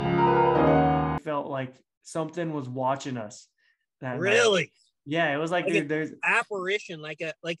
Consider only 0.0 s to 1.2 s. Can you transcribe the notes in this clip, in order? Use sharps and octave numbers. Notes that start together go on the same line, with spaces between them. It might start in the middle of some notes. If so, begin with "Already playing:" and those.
Already playing: C#2 C#3 F3
A#4
B4
A#4
B4
D#2 D#3 A#3 C#4 D#5
F#5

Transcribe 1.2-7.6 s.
felt like something was watching us. that night. Really? Yeah, it was like, Like dude, there's Apparition, like a like